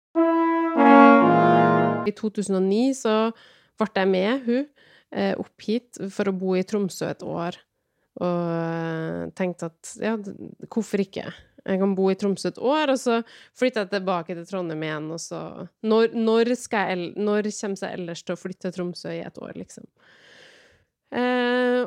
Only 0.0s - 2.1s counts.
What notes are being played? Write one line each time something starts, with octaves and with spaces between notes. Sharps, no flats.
E4
A#3 C#4
A#2 E3 G#3 F4